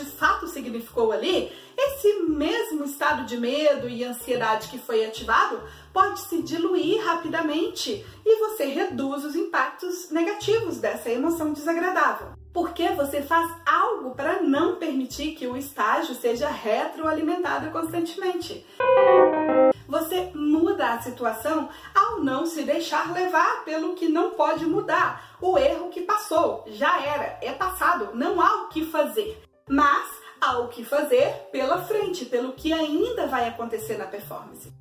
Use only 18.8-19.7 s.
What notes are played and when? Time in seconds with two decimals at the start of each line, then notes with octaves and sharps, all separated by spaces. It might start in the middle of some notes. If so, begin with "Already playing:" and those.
Already playing: B4 C5
18.97 G4
19.07 F#4
19.17 D#4
19.33 D#4
19.49 C4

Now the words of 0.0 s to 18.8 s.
fato significou ali, esse mesmo estado de medo e ansiedade que foi ativado pode se diluir rapidamente e você reduz os impactos negativos dessa emoção desagradável. Porque você faz algo para não permitir que o estágio seja retroalimentado constantemente.